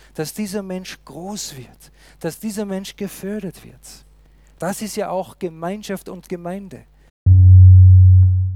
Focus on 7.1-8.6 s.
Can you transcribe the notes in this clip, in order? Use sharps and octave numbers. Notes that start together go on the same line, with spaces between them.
F#2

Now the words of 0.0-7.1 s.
dass dieser Mensch groß wird, dass dieser Mensch gefördert wird. Das ist ja auch Gemeinschaft und Gemeinde.